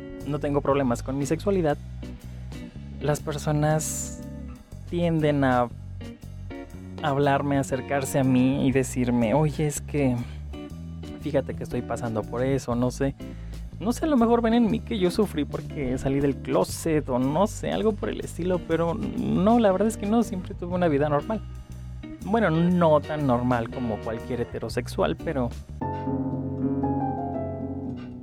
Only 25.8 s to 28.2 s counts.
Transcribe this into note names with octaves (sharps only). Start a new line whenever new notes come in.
F#1 A5
F2 C#3
F#1
F2 C#3
F#1 G#5
G5
F2 C#3
F5
F#1 E5
F2 C#3
B1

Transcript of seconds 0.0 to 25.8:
no tengo problemas con mi sexualidad, las personas tienden a hablarme, acercarse a mí y decirme, oye, es que fíjate que estoy pasando por eso, no sé. No sé, a lo mejor ven en mí que yo sufrí porque salí del closet o no sé, algo por el estilo, pero no, la verdad es que no, siempre tuve una vida normal. Bueno, no tan normal como cualquier heterosexual, pero